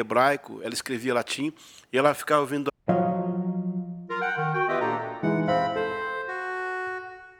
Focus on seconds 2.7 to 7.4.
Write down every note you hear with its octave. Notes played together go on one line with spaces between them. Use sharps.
F3 F#3 F4 C#5 D#5 F5
F4 A#4
F#5 G5
D#3
F#4 G5
B3 F4 G4 B4 D#5 E5
A#2 A#3 D4 G4 A4 A#5
E3 G#3 D#4 F#5
C4 C5 F5 B5
A4 C5
F#4